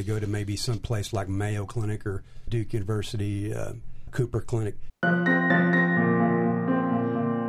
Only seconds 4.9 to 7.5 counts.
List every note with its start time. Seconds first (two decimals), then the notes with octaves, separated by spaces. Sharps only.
5.03 F3 F#6
5.26 C4 A#6
5.50 F3 A6
5.73 C4 A#6
5.96 A#2
6.20 A#2
6.44 A#2
6.68 C4
6.91 A#2
7.15 A#2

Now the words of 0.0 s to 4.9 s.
to go to maybe some place like Mayo Clinic or Duke University, uh, Cooper Clinic.